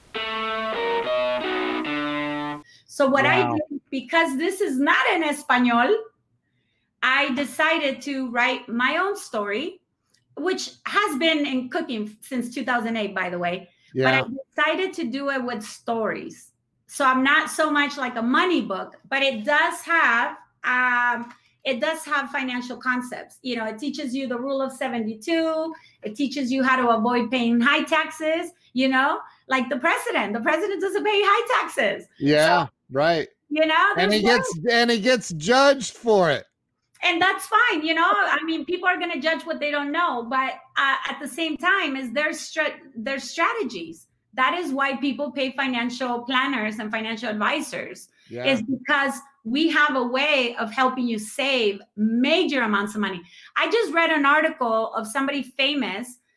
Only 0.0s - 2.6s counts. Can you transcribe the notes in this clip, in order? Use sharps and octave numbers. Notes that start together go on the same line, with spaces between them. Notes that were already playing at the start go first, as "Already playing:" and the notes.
A3
G2 A#4
B2 D#5
D#4 F#4
D3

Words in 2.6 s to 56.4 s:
So what wow. I did, because this is not in Espanol, I decided to write my own story, which has been in cooking since 2008, by the way. Yeah. But I decided to do it with stories. So I'm not so much like a money book, but it does have um, it does have financial concepts. You know, it teaches you the rule of 72. It teaches you how to avoid paying high taxes. You know, like the president. The president doesn't pay high taxes. Yeah. So right you know and he gets and he gets judged for it and that's fine you know i mean people are going to judge what they don't know but uh, at the same time is their str- there's strategies that is why people pay financial planners and financial advisors yeah. is because we have a way of helping you save major amounts of money i just read an article of somebody famous